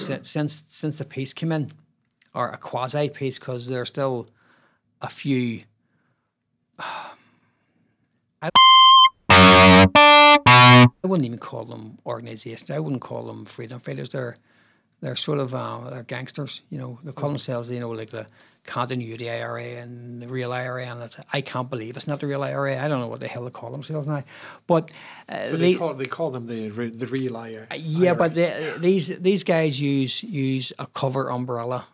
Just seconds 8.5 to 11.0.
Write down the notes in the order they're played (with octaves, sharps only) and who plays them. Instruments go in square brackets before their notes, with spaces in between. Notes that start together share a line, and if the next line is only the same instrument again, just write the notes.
[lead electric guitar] C6
F#2
D4
B2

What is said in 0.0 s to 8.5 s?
since since the peace came in, or a quasi peace, because there's still a few. I